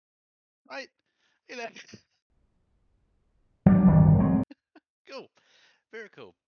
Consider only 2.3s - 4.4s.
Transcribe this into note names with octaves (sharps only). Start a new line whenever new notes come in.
F#3 G3 D4
D1 G1 C2 D#3
F#3 G#3 A3 C4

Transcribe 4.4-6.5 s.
cool, very cool.